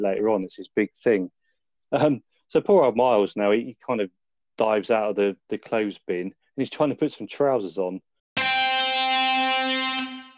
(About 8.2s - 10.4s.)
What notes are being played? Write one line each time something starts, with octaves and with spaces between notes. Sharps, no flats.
C4 G5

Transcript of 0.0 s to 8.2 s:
later on. It's his big thing. Um, so poor old Miles now, he, he, kind of dives out of the, the clothes bin and he's trying to put some trousers on.